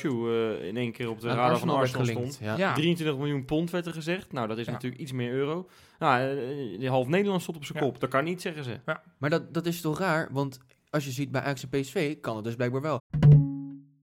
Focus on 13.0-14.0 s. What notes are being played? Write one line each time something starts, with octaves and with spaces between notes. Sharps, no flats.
D#3
D3
C#4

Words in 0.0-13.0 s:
dat- eh, in één keer op de radar van Arsenal gelinkt, stond. Ja. Ja. 23 miljoen pond werd er gezegd. Nou, dat is Ja. natuurlijk iets meer euro. Nou, eh, de half Nederland stond op zijn Ja. kop. Dat kan niet, zeggen ze. Maar dat, dat is toch raar? Want als je ziet bij Ajax en PSV kan het dus blijkbaar wel.